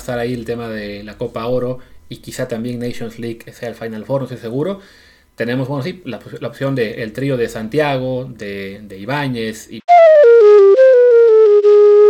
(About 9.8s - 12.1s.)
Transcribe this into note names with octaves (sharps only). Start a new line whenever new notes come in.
F5
E5
D#5
D5
A#4
G#4
G4
C5
B4
A#4
A4
G#4
G#4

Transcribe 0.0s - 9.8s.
estar ahí el tema de la Copa Oro y quizá también Nations League sea el Final Four, no estoy seguro. Tenemos, bueno, sí, la, la opción del el trío de Santiago, de, de Ibáñez y